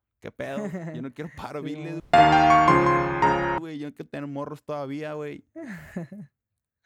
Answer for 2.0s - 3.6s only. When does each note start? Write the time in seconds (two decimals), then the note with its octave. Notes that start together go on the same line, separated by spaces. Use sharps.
2.13 D#2 D#3 F5
2.32 G5
2.50 C#6
2.68 C#2 C#3 F3 C6
2.86 C6
3.22 C#2 C#3 F3 A#5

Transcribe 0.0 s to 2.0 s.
¿Qué pedo? Yo no quiero paro mo.